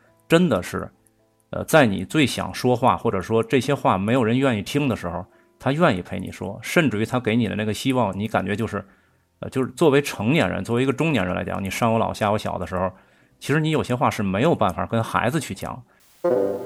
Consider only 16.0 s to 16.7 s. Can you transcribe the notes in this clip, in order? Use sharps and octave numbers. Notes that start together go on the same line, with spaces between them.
F3
B2
G2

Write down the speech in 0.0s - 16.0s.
真的是，呃，在你最想说话或者说这些话没有人愿意听的时候，他愿意陪你说，甚至于他给你的那个希望，你感觉就是。呃，就是作为成年人，作为一个中年人来讲，你上有老下有小的时候，其实你有些话是没有办法跟孩子去讲，